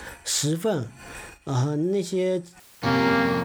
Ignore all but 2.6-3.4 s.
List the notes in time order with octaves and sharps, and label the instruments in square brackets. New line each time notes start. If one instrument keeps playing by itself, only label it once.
[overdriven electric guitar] F2 C#4 [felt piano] C3 [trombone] A#3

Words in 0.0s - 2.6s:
十份。啊，那些